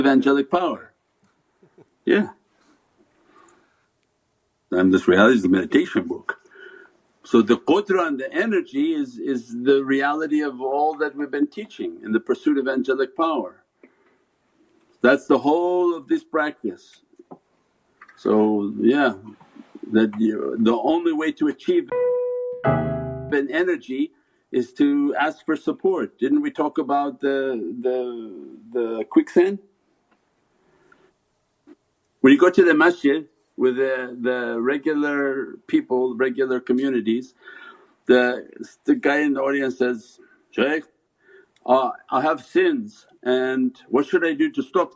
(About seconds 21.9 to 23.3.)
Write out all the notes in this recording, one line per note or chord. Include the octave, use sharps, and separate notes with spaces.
B4
D#2 C3 G4 G#4 E5 F#6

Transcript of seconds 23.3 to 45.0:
an energy is to ask for support. Didn't we talk about the, the, the quicksand? When you go to the masjid with the, the regular people, regular communities, the, the guy in the audience says, Shaykh, uh, I have sins and what should I do to stop